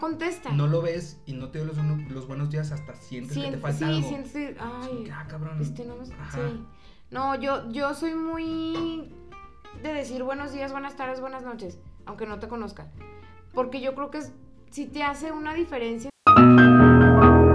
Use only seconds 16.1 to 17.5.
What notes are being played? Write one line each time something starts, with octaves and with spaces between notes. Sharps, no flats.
D#6
B2 E6
G6
E1
G6
C#6
E2 D#6